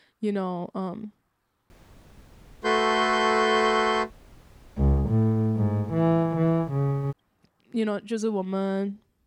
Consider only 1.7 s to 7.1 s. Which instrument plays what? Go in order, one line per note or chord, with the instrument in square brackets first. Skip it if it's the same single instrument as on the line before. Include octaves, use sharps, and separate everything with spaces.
[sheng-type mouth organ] A3 F#4 A4 B4 C6 G6
[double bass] C#2
A2
G#2
E3
E3
C#3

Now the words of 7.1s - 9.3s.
um,，you know，就是我们。